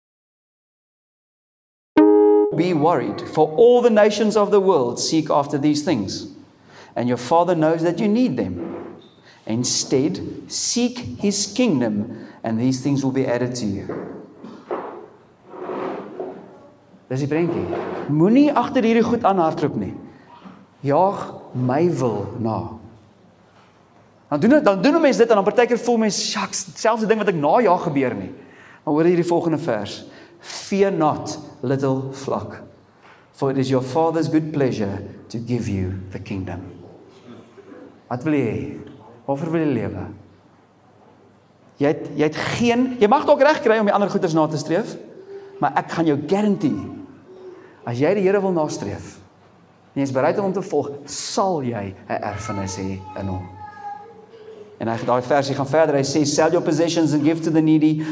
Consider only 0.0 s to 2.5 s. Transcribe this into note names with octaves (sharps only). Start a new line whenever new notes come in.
D#4 G#4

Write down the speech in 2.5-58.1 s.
be worried, for all the nations of the world seek after these things. And your Father knows that you need them. Instead, seek his kingdom and these things will be added to you. Dis die prentjie. Moenie agter hierdie goed aanhardloop nie. Jaag my wil na. Dan doen dan doen mense dit en dan partykeer voel mense shucks, selfs die ding wat ek najaag gebeur nie. Maar hoor hierdie volgende vers. Fear not, little flock, for it is your father's good pleasure to give you the kingdom. Wat wil jy? Waarvoor wil jy lewe? Jy het, jy het geen jy mag dalk reg kry om die ander goeders na te streef, maar ek gaan jou guarantee As jy die Here wil nastreef en jy is bereid om hom te volg, sal jy 'n erfenis hê in hom. En hy daai versie gaan verder. Hy sê sell your possessions and give to the needy,